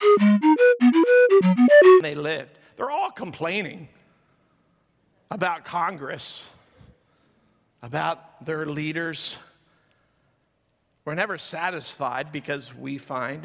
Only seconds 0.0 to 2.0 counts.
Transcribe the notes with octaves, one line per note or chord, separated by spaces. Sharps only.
G#4
G#3
D#4
B4
B3
E4
B4
G4
F#3
B3
D5
F#4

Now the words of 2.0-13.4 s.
they lived, they're all complaining about Congress, about their leaders. We're never satisfied because we find